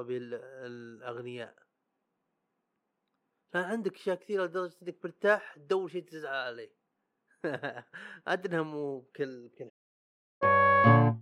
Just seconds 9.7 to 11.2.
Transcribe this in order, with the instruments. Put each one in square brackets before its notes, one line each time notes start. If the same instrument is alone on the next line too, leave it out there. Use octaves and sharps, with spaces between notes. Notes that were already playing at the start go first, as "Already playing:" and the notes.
[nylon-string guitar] G2 [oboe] C#5
[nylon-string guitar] A#2 D3